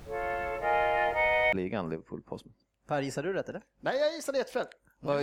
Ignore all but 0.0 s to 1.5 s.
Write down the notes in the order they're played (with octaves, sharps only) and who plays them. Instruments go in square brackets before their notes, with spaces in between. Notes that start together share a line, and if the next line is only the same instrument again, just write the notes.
[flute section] F4 A4 C#5
F4 A#4 D#5 G#5
B4 D#5 F#5 A#5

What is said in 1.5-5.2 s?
ligan, Liverpool Postman. Per, gissar du rätt eller? Nej, jag gissade jättefel. Vad